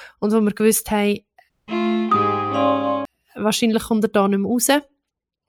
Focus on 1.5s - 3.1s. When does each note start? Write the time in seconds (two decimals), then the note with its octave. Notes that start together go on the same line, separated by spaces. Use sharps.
1.69 A3 F4
2.11 G#2 G#3 G4 D#6
2.54 C#4 D5 F5 C6